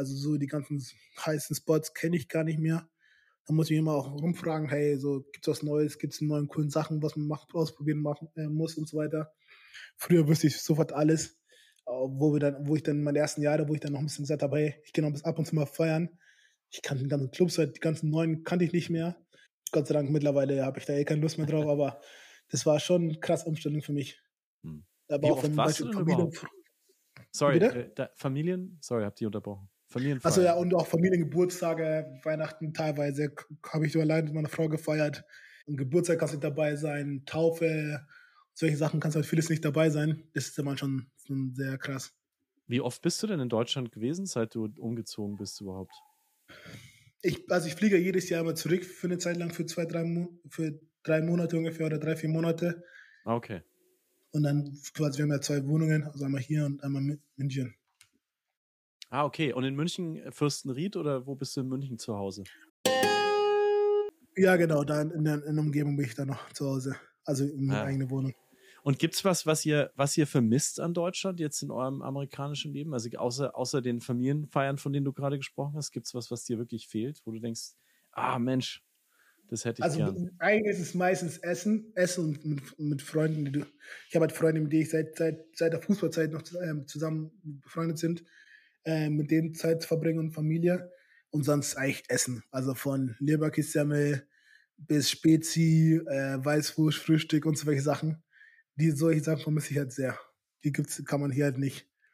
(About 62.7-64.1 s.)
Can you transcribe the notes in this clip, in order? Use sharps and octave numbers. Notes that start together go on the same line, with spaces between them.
C4
G#4